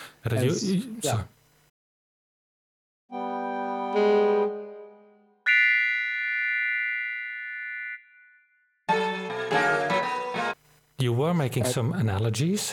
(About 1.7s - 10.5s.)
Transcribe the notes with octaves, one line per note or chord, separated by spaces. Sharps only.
G3 B3 G5
G#3
F#6 A6 B6 C7 D7 F7
F#3 A4 A5
B2
F#2 D3 A#3 G#4 A4
A#2 F#3 B5
B3
A#2 G#3 A#3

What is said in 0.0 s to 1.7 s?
And, you, yeah.